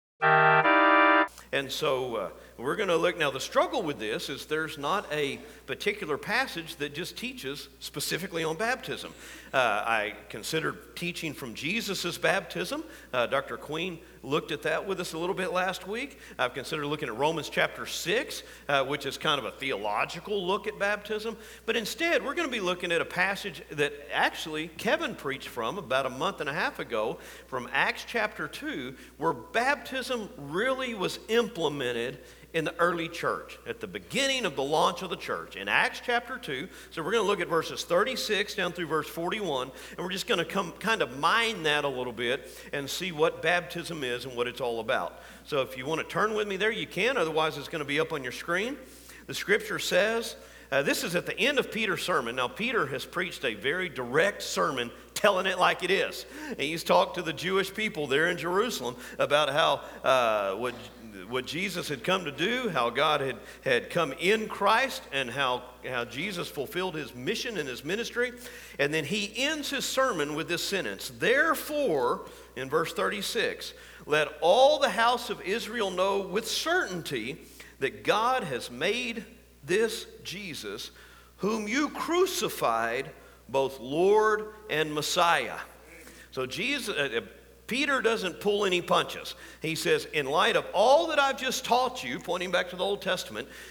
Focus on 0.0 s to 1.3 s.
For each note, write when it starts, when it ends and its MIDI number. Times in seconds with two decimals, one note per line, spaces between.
0.22 0.60 51
0.22 0.60 67
0.22 0.60 70
0.22 0.60 76
0.22 0.60 79
0.22 0.60 81
0.63 1.22 63
0.63 1.22 64
0.63 1.22 67
0.63 1.22 74
0.63 1.22 77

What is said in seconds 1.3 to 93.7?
And so uh, we're going to look now. The struggle with this is there's not a particular passage that just teaches specifically on baptism. Uh, I considered teaching from Jesus' baptism. Uh, Dr. Queen looked at that with us a little bit last week. I've considered looking at Romans chapter 6, uh, which is kind of a theological look at baptism. But instead, we're going to be looking at a passage that actually Kevin preached from about a month and a half ago from Acts chapter 2, where baptism really was implemented in the early church, at the beginning of the launch of the church, in Acts chapter 2. So we're going to look at verses 36 down through verse 41, and we're just going to come kind of mine that a little bit and see what baptism is and what it's all about. So if you want to turn with me there, you can. Otherwise, it's going to be up on your screen. The scripture says, uh, this is at the end of Peter's sermon. Now, Peter has preached a very direct sermon telling it like it is. And he's talked to the Jewish people there in Jerusalem about how uh, what what Jesus had come to do, how God had, had come in Christ, and how, how Jesus fulfilled his mission and his ministry. And then he ends his sermon with this sentence Therefore, in verse 36, let all the house of Israel know with certainty that God has made this Jesus, whom you crucified, both Lord and Messiah. So Jesus, uh, Peter doesn't pull any punches. He says, in light of all that I've just taught you, pointing back to the Old Testament,